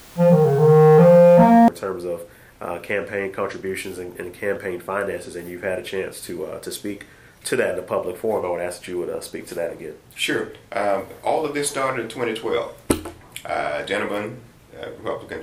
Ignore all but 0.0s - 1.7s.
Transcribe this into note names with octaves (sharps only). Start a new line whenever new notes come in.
F3
D#3
C#3
D#3
F3
A#3